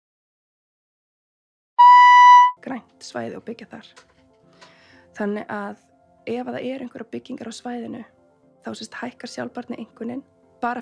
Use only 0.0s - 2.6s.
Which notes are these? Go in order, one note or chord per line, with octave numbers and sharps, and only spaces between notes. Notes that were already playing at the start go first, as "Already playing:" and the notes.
B5